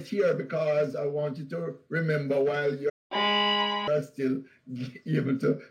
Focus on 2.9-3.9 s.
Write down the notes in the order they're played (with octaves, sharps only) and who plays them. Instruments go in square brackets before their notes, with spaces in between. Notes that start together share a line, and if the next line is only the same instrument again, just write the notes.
[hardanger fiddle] G#3 B5